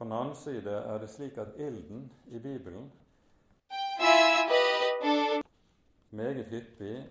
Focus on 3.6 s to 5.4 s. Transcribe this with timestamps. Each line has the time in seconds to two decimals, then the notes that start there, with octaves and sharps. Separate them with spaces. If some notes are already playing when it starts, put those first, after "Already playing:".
3.71 G5
4.00 E4 F4 E5 G#5 E6
4.49 G4 B4 D#5
5.01 D4 A4